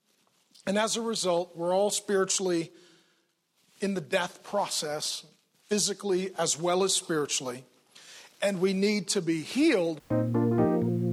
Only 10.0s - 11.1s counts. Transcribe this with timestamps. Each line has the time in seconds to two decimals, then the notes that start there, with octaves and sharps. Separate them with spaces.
10.10 A#2 C4 D#4
10.34 A#3 D4 F4
10.51 F4
10.58 F3 D#4 G4
10.82 A#2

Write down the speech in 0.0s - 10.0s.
And as a result, we're all spiritually in the death process, physically as well as spiritually. And we need to be healed.